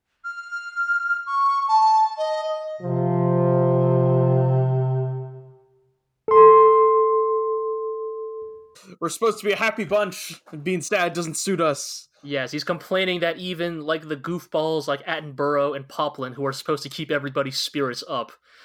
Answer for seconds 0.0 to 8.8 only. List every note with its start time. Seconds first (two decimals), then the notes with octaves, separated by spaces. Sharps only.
0.24 F6
1.26 C#6
1.68 A5
2.18 D#5
2.81 C3 F3
6.28 A4 C6